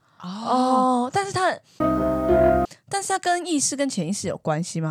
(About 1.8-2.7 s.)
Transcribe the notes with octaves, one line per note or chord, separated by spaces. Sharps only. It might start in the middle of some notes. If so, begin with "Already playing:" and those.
Already playing: C2 D#4
C3
C2 F4
F4